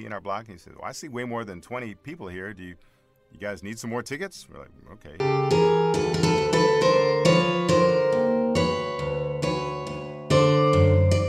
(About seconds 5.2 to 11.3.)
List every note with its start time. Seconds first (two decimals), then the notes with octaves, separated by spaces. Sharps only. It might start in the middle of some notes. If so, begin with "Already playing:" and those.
Already playing: C#3 G4 A4
5.51 E3 G#4 A#4
5.94 D2 A4 B4
6.14 A#4
6.23 A4 B4
6.38 D2
6.53 A4 B4
6.81 D3 A#4 C5
7.25 F3 B4 C#5
7.68 D3 A#4 C5
8.12 D#2
8.55 D2 B4 C#5
8.99 D2
9.42 D2 B4 C#5
9.87 D2
10.30 D3 C5 D5
10.73 F#2
11.11 D5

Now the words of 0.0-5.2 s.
in our block. And he said, Well, I see way more than 20 people here. Do you, you guys need some more tickets? We're like, Okay.